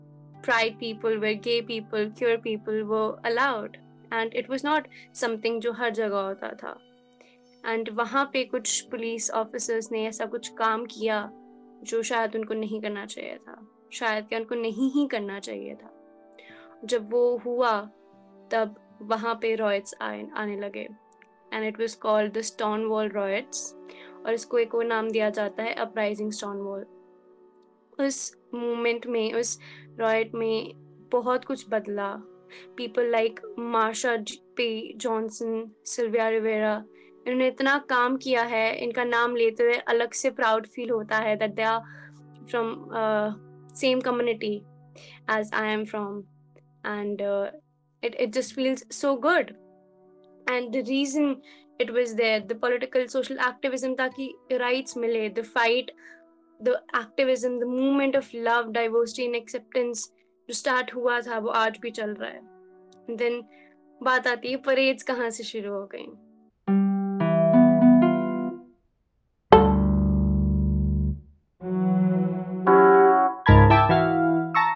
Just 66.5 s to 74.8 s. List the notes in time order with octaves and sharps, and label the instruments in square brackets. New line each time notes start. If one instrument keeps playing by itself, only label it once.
[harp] G3
E3
B3
B3
F4
[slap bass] D2 G3 [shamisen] A4
[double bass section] E3 F#3
[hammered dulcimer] C#4 E4 F#4 [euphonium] G4
[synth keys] C#2 G#2 A#4 A5 B5 G#6
E4 E5 G5 A5 D6
E3 E4 F#4 F5
A5 A#5 C#6 E6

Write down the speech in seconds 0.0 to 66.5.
pride people, where gay people, queer people were allowed. And it was not something जो हर जगह होता था and वहाँ पे कुछ police officers ने ऐसा कुछ काम किया जो शायद उनको नहीं करना चाहिए था शायद क्या उनको नहीं ही करना चाहिए था जब वो हुआ, तब वहाँ पे रॉयट्स आए, आने लगे। And it was called the Stonewall riots और इसको एक और नाम दिया जाता है अपराइजिंग स्टोन वॉल उस मूवमेंट में, उस रॉयट में बहुत कुछ बदला। पीपल लाइक मार्शा पे जॉनसन सिल्विया रिवेरा इन्होंने इतना काम किया है, इनका नाम लेते हुए अलग से प्राउड फील होता है that they are from same community as I am from and it, it just feels so good and the reason it was there the political social activism taki rights mile the fight the activism the movement of love diversity and acceptance जो start हुआ था वो आज भी चल रहा है then बात आती है परेड्स कहाँ से शुरू हो गई